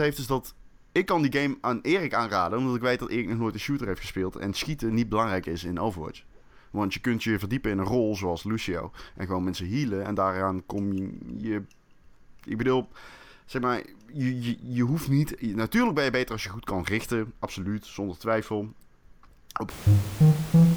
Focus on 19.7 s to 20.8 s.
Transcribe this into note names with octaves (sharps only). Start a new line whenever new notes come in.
G#2
D#3
E3